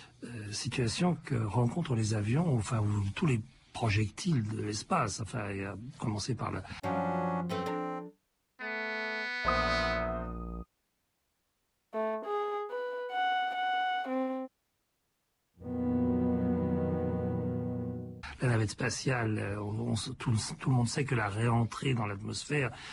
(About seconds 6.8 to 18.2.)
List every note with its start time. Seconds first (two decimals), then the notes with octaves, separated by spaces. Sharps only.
6.83 F#2 F3 F#3 C#4 D4
7.49 F#2 A3 C4 B4
7.66 D4 A#4
8.61 A3 B3
9.45 A#1 E2 C5 E5 D#6
11.94 A3
12.26 G#4
12.71 B4
13.11 F#5
13.55 F#5
14.09 C4
15.61 F2 A#2 D#3 F#3 B3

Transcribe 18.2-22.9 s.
navette spatiale, euh, on- tout, le- tout le monde sait que la réentrée dans l'atmosphère